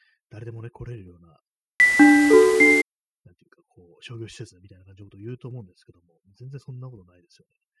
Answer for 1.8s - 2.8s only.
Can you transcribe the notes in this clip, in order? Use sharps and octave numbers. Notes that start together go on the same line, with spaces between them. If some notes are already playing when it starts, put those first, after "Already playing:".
Already playing: B6
D4
F#4 A4
D4 C7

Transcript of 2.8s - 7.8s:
なんていうか、こう、商業施設みたいな感じのことを言うと思うんですけども、全然そんなことないですよね。